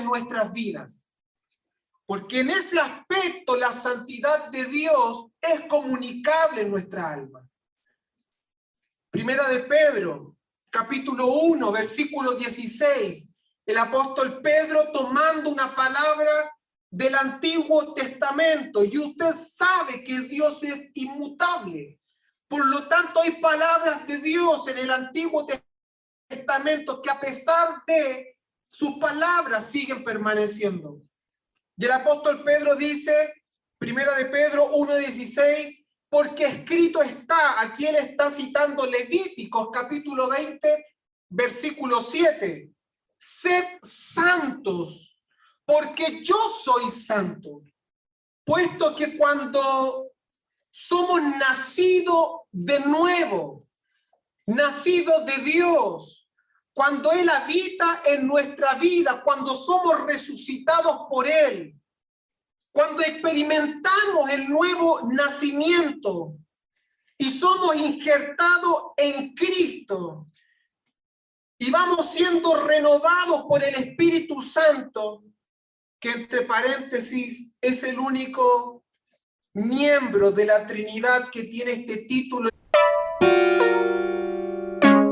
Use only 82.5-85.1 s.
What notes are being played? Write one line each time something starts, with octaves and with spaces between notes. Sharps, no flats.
D5 E5 B5
G3 F4 F#4
A#4
G#3 C#4 C#5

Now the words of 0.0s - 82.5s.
nuestras vidas. Porque en ese aspecto la santidad de Dios es comunicable en nuestra alma. Primera de Pedro, capítulo 1, versículo 16. El apóstol Pedro tomando una palabra del Antiguo Testamento y usted sabe que Dios es inmutable. Por lo tanto, hay palabras de Dios en el Antiguo Testamento que a pesar de sus palabras siguen permaneciendo. Y el apóstol Pedro dice, primera de Pedro 1.16, porque escrito está, aquí él está citando Levíticos capítulo 20, versículo 7, sed santos porque yo soy santo, puesto que cuando somos nacidos de nuevo, nacidos de Dios, cuando Él habita en nuestra vida, cuando somos resucitados por Él, cuando experimentamos el nuevo nacimiento y somos injertados en Cristo y vamos siendo renovados por el Espíritu Santo, que entre paréntesis es el único miembro de la Trinidad que tiene este título